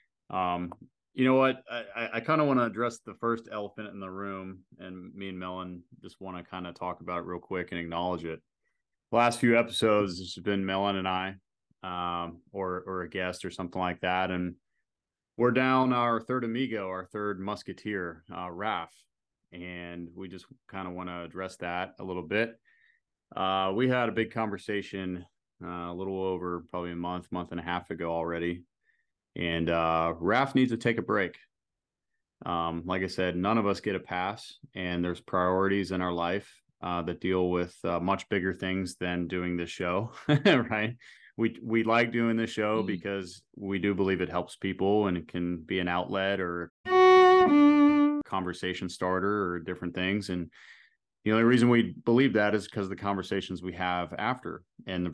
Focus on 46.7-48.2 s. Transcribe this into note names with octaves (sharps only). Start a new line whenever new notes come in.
F#4
D4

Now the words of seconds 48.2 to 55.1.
conversation starter or different things. And the only reason we believe that is because the conversations we have after and the